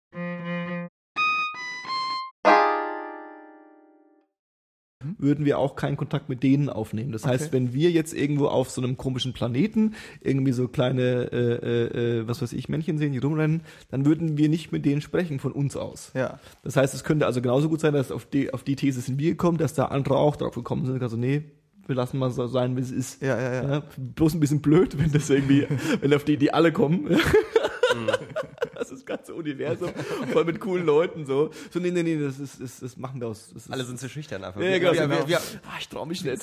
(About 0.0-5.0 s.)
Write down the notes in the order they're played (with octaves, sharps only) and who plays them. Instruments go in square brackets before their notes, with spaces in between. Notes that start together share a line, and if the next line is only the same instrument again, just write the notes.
[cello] F3
F3
[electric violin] D#6
B5
C6
[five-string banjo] D4 D#4 F4 G4 G#4